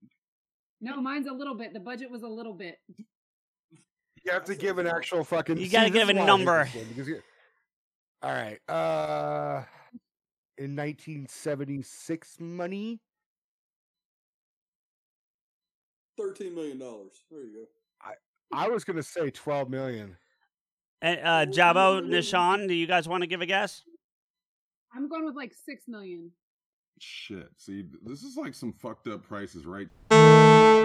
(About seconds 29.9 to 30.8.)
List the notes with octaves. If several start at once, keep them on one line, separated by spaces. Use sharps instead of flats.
D#3 A3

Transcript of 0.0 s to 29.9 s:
No, mine's a little bit. The budget was a little bit. You have to give an actual fucking. You gotta See, give a why I hate number. because you- All right. Uh, in 1976 money, Thirteen million dollars. There you go. I was gonna say 12 million. And, uh, Jabo, Nishan, do you guys want to give a guess? I'm going with like six million. shit. See, this is like some fucked up prices, right?